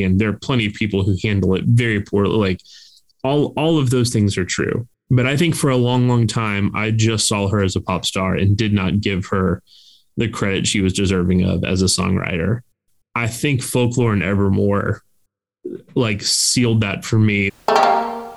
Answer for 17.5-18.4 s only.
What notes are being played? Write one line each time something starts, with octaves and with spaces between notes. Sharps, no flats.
A3
G4
A#3